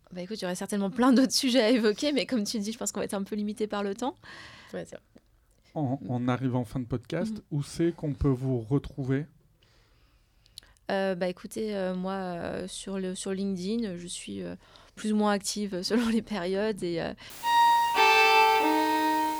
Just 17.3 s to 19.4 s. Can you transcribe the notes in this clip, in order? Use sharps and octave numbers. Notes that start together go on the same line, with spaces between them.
A#5
G4 A4
D#4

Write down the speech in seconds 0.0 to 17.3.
Bah écoute, il y aurait certainement plein d'autres sujets à évoquer, mais comme tu dis, je pense qu'on va être un peu limité par le temps. Ouais, en, en arrivant en fin de podcast, Mhm. où c'est qu'on peut vous retrouver? Euh, bah écoutez, euh, moi euh, sur, le, sur LinkedIn, je suis euh, plus ou moins active selon les périodes et, euh,